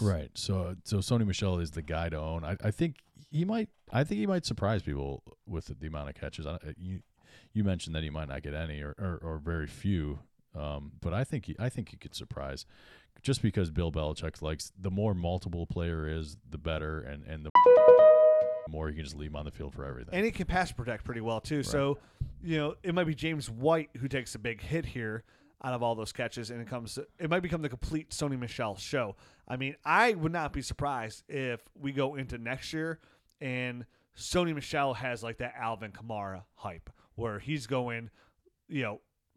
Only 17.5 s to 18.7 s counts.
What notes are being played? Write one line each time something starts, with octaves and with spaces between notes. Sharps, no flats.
B5
B4
D#5
B4
D#5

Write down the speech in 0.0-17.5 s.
Right. So so Sony Michel is the guy to own. I, I think he might I think he might surprise people with the, the amount of catches. I, you you mentioned that he might not get any or, or, or very few. Um, but I think he, I think he could surprise just because Bill Belichick likes the more multiple player is, the better, and, and the